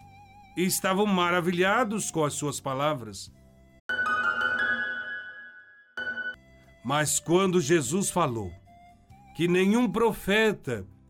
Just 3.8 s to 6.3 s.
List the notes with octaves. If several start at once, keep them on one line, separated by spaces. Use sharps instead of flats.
F#6
D#6
F6
F#6
G#6
F#6